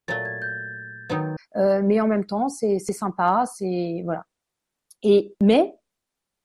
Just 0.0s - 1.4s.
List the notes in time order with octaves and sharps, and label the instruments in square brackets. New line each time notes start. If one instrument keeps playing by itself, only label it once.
[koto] A#2 F#3 A3 [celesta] A6
[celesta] G#6
G6
[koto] D#3 F#3 B3 D#4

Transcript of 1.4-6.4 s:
mais en même temps, c'est c'est sympa, c'est voilà. Et mais